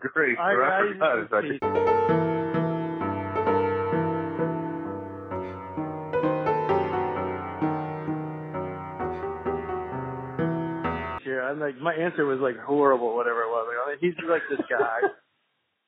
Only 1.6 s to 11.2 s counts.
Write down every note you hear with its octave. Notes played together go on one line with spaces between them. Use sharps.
G2 A4
A#4
A4
E3
E3
G2
A4
G2 A#4
E3
E3 B4
G2
F#2
D#3
B4
D#3 C5
A4
F#2 G4
F#4
F#2
D#3
D#3
F#2
E2 F#4
G4
E2 G4
F#4
C3
E3
E2